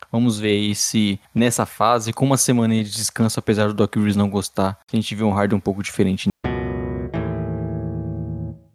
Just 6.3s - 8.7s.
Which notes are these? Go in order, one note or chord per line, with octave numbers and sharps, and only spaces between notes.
C#2 F#2 B2
D#2 A2 E3